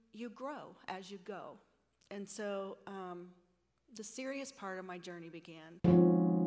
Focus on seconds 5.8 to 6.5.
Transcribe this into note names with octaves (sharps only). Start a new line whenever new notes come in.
D#3 F3 G#3 C#4 F#4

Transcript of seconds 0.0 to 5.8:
you grow as you go. And so, um, the serious part of my journey began.